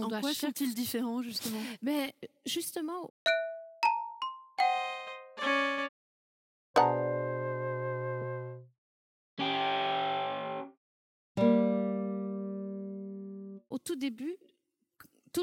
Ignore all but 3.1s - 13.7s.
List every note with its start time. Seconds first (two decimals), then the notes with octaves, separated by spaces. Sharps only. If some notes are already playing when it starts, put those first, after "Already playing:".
3.26 E5 F#6 D7
3.83 A5 A#5
4.22 C6
4.59 C5 D#5 F#5 G5
5.37 C#4 D5
6.76 B2 B3 D4 G#4 C5 F#5 A#5
9.39 C#4 G4
11.37 G3 A#3